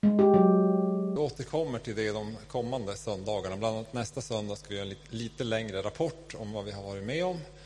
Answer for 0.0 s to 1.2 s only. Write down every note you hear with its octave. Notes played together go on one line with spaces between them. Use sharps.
G#3
G4
F#3